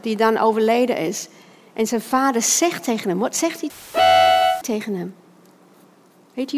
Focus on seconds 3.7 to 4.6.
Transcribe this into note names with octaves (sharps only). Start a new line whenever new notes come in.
E5 F#5